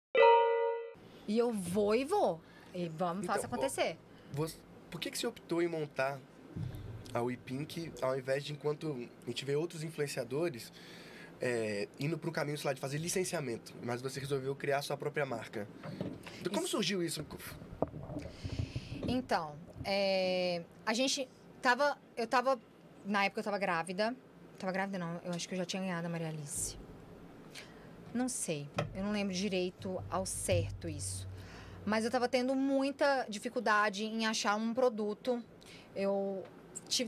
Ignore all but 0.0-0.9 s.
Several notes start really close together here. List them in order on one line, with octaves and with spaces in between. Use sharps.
C5 A#4 C#5 A#5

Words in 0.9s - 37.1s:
E eu vou e vou. E vamos, Então, faça acontecer. Você- Por que, que você optou em montar a WePink ao invés de, enquanto a gente vê outros influenciadores é, indo para um caminho, sei lá, de fazer licenciamento, mas você resolveu criar sua própria marca? Como Isso. surgiu isso? Então, é, a gente tava. Eu tava. Na época eu tava grávida. Tava grávida, não. Eu acho que eu já tinha ganhado a Maria Alice. Não sei. Eu não lembro direito ao certo isso. Mas eu tava tendo muita dificuldade em achar um produto. Eu tive,